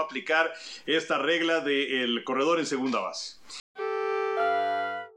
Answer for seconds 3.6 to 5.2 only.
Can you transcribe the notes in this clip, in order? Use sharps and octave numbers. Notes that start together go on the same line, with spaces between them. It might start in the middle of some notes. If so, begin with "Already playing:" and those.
G4 A4
G2 B4 F5